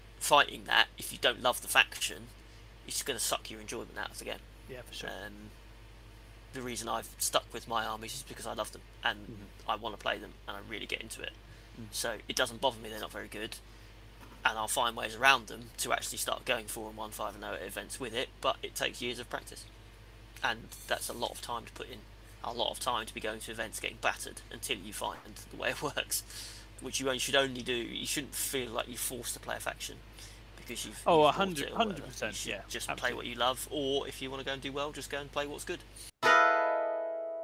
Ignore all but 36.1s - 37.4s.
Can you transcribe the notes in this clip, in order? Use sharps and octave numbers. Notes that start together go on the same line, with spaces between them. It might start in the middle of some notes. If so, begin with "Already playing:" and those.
E4 G#4 A4 B4 D#5 F5